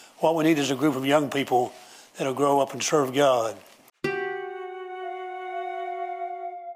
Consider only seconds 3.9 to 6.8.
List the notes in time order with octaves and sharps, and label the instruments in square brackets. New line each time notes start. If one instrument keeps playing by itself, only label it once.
[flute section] F#4 F#5 [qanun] G4
[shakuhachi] F5